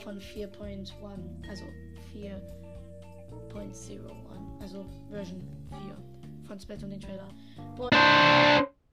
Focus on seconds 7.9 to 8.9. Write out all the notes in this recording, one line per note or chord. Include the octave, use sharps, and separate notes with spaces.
D4 C5